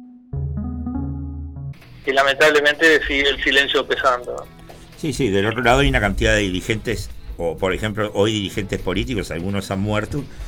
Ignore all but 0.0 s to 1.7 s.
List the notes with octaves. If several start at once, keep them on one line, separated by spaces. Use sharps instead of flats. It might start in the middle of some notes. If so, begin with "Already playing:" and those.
Already playing: B3
D#2 C#3
G#3
B3
B3
D#2 C#3 C#4
C#3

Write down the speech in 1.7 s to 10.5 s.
que lamentablemente sigue el silencio pesando. Sí, sí, del otro lado hay una cantidad de dirigentes o por ejemplo hoy dirigentes políticos, algunos han muerto,